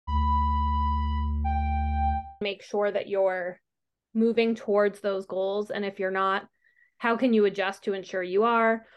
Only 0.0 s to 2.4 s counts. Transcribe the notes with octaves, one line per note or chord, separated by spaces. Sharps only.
D2 B5
G5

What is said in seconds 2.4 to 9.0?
make sure that you're moving towards those goals. And if you're not, how can you adjust to ensure you are?